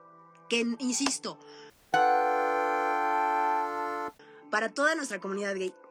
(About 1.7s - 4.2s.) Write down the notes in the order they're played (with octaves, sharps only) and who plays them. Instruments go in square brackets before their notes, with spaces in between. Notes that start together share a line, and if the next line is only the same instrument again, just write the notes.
[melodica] D4 F4 A4 [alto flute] B4 [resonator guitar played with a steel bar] F#5 [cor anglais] G5
[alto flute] A5